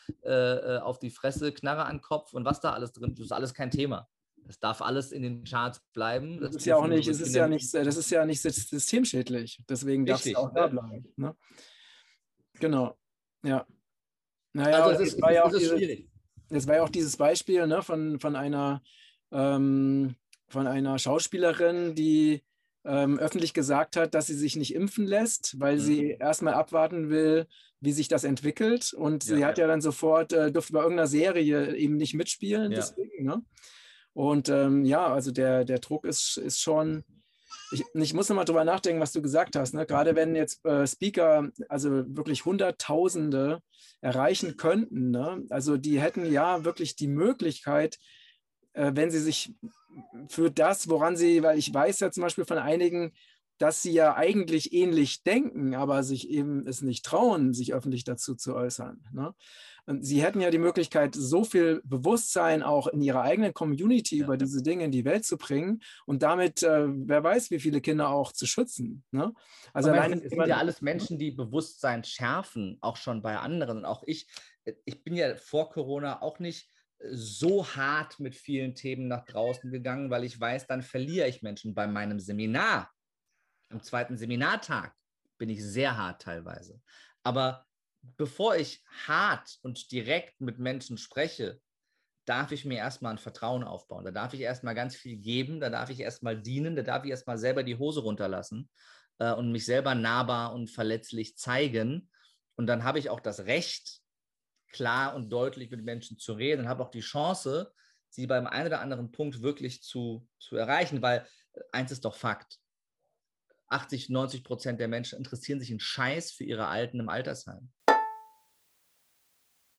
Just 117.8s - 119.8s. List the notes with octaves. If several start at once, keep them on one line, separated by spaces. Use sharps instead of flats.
A4